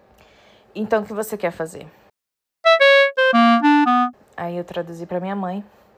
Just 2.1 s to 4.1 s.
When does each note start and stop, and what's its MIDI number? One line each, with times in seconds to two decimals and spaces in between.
2.66 2.75 76
2.81 3.05 73
3.17 3.29 72
3.33 3.56 58
3.63 3.83 62
3.86 4.05 59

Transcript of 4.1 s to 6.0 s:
Aí eu traduzi para minha mãe.